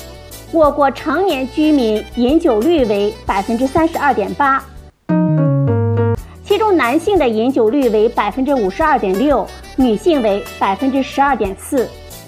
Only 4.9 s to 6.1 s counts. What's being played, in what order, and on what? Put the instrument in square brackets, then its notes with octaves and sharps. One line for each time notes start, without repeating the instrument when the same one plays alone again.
[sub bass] F3 [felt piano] D#4
[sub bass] D#3
[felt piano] C#4
[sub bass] C#3
[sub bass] G#2 [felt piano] A#3
[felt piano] A#3